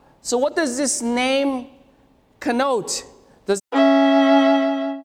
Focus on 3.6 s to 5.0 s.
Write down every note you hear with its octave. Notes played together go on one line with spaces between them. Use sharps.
C#4 E5